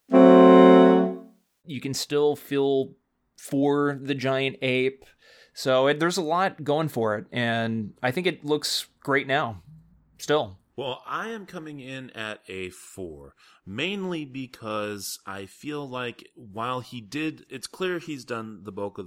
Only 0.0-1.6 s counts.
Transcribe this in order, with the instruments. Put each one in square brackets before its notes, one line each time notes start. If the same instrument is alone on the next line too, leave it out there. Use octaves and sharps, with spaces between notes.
[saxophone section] F#3 A3 C4